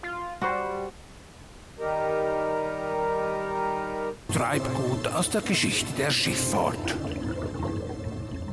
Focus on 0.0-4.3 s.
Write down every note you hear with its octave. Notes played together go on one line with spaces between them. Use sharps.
F4
G3 F#4 C5
D#3 G3 D#4 G4 A#4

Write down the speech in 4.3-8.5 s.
Treibgut aus der Geschichte der Schifffahrt.